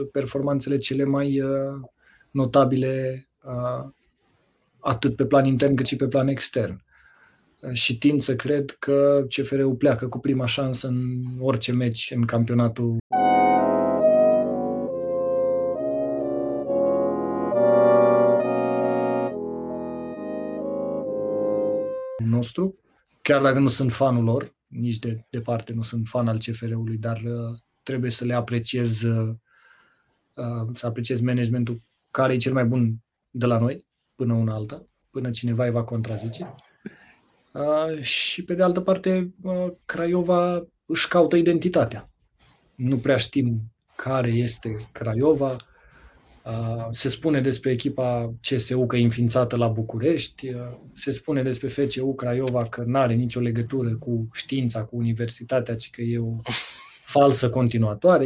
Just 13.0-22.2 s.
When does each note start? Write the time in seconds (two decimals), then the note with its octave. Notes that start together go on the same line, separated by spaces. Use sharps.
13.13 E2 B2 G#3 C4 D#4 F#5
13.57 E5
14.01 F2 D3 G3 B3 D#5
14.44 C#5
14.88 F2 C#3 F3 A#3 C5
15.76 C#2 B2 G#3 C#4 F4 D#5
16.20 D5
16.64 E2 B2 G#3 C#4 F4 C#5
17.51 B2 G3 A#3 C#4 D5
18.40 B2 F#3 A#3 C#4 D#5
18.84 D#5
19.28 E2 B2 G#3
19.71 D#5
20.15 D#2 D#3 G#3 C4 D#4
20.59 C#5
21.03 A1 G#2 D#3 G#3 C5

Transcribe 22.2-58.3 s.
nostru, chiar dacă nu sunt fanul lor, nici de departe nu sunt fan al CFR-ului, dar trebuie să le apreciez, să apreciez managementul care e cel mai bun de la noi până una alta, până cineva îi va contrazice. Uh, și pe de altă parte, uh, Craiova își caută identitatea. Nu prea știm care este Craiova. Uh, se spune despre echipa CSU că e înființată la București, uh, se spune despre FCU Craiova că nu are nicio legătură cu știința, cu universitatea, ci că e o falsă continuatoare.